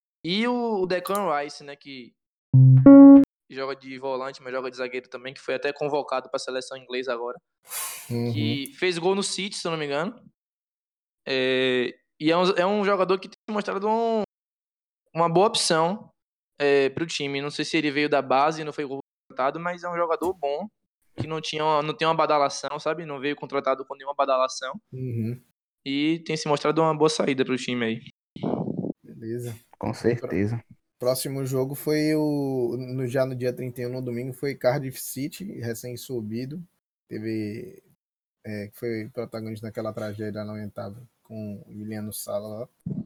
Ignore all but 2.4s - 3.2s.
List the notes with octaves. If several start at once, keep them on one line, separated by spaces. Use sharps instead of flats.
C3
C#4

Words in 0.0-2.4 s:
E o, o Declan Rice, né, que